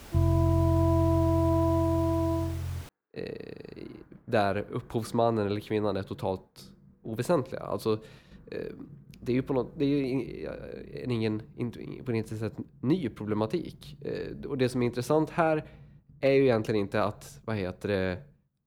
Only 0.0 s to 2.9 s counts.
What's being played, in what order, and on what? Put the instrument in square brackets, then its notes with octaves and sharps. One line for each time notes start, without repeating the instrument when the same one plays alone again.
[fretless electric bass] F1 [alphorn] E4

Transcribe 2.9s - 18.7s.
Eh, där upphovsmannen eller kvinnan är totalt oväsentliga. Alltså, eh, det är ju på något, det är ju eh, ingen, på intet sätt ny problematik. Eh, och det som är intressant här är ju egentligen inte att, vad heter det,